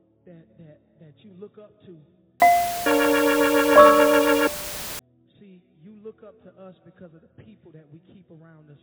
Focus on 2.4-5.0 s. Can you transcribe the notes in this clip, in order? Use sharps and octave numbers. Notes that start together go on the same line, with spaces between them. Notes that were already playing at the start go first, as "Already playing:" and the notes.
F5
D4 A#4 C#5
D5 C#6 E6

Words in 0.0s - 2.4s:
that that that you look up to.